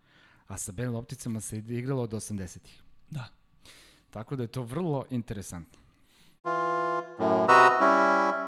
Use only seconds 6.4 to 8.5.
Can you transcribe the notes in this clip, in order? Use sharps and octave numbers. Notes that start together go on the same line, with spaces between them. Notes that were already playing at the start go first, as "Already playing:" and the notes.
E3 F4
F#2 A2
C3 F#4 B4 D#5 A#5 E6
G3 C#4 E4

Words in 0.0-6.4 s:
A sa belim lopticama se igralo od 80-ih. Da. Tako da je to vrlo interesantno.